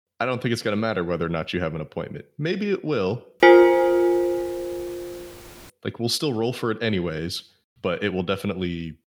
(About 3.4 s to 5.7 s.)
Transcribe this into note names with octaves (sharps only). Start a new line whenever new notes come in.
F4 A#4 C5 G#5